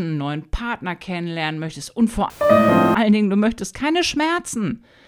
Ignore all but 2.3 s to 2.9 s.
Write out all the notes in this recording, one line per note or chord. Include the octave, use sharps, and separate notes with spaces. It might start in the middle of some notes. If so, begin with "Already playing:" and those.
D5
A2 D#5
F3 C4